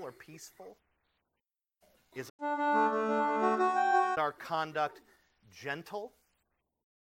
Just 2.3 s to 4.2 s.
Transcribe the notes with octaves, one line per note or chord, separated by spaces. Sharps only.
D4
D4
A3
A3
D4
A3
F#4
F#4
G5
F#4